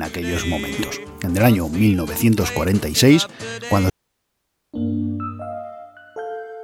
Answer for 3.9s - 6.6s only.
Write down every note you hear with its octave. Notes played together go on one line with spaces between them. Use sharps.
G2 A#3 D4
D#6 E6
D#5 F5
F#6
A4 F5 G6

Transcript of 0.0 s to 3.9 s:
aquellos momentos. En el año 1946, cuando